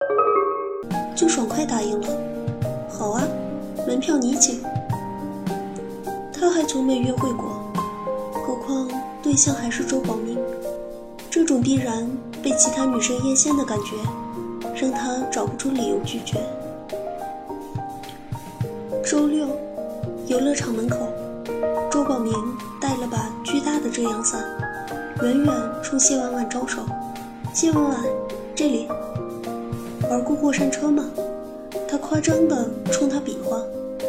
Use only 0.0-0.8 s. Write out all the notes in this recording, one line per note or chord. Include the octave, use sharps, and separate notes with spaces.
C#5
G#4
A#4
G#4
G4